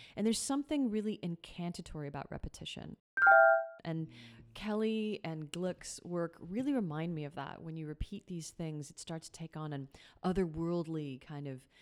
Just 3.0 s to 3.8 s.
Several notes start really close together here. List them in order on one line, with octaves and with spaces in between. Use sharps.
G6 F6 G5 E5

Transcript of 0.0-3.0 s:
And there's something really incantatory about repetition.